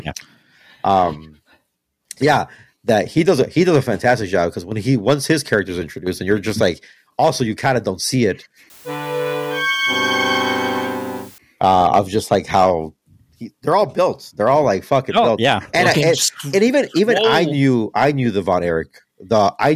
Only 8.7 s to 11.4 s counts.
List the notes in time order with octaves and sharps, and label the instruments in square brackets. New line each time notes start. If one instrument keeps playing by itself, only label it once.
[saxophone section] D3 B4
[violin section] C#6 G6
[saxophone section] G2 B2 C4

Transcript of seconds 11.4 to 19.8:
uh, of just like how they're all built. They're all like fucking Oh, built. yeah. and, Fucking and, and even even I knew I knew the Von Erich the I